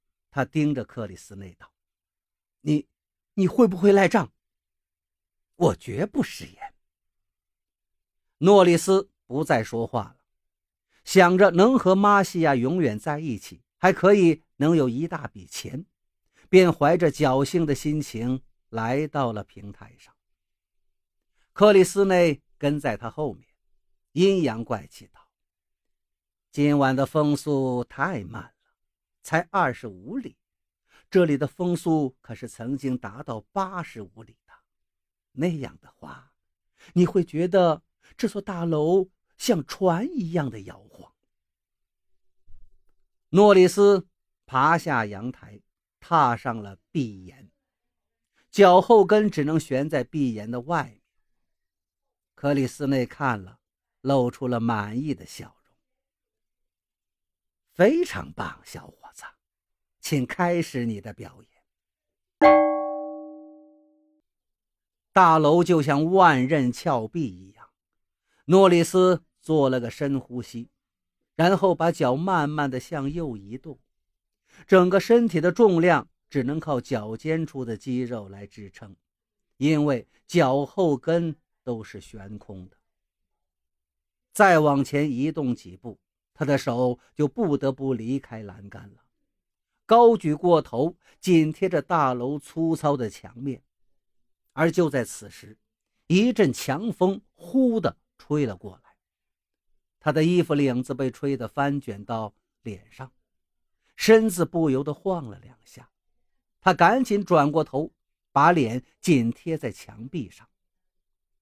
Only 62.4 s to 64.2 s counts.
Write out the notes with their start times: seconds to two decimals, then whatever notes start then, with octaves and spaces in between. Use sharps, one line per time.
62.42 D#4 D5 F#5 G5 C#6